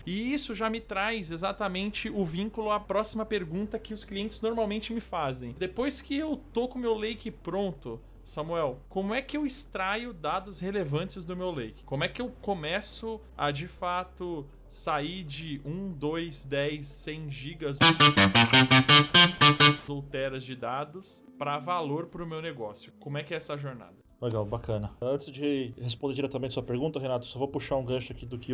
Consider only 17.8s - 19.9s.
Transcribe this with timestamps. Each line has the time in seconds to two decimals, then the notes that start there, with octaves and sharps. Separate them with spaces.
17.82 E3
18.01 D3
18.18 G2
18.35 A#2
18.54 C3
18.71 C3
18.89 D3
19.15 F3
19.42 D3
19.61 D3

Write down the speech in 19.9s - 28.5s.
ou teras de dados para valor para o meu negócio? Como é que é essa jornada? Legal, bacana. Antes de responder diretamente sua pergunta, Renato, só vou puxar um gancho aqui do que